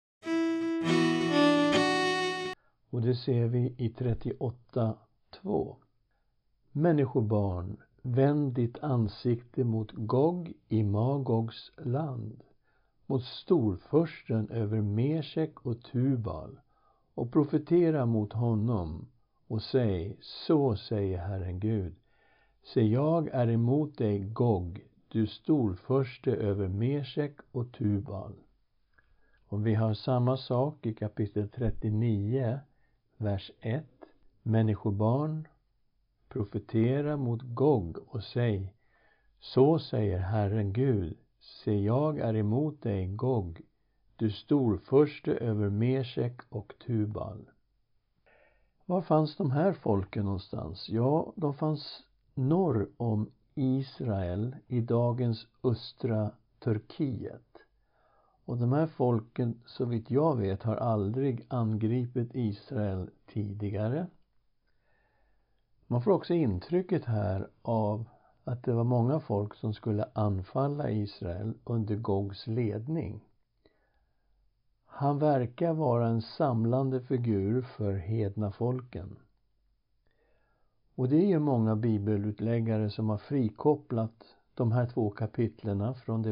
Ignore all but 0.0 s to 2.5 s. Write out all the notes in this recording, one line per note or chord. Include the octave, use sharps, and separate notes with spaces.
E4
E3 B3 F#4
D4
F#4